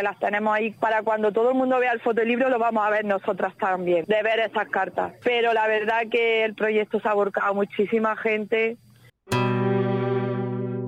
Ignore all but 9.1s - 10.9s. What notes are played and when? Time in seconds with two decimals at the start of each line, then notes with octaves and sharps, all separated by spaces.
9.32 B2 G3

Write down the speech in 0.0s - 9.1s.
las tenemos ahí para cuando todo el mundo vea el fotolibro lo vamos a ver nosotras también, de ver esas cartas. Pero la verdad que el proyecto se ha volcado muchísima gente.